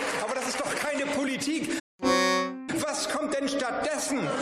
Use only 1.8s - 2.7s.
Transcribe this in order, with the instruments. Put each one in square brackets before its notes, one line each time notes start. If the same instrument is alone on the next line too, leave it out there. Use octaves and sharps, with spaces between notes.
[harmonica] F#3 [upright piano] C4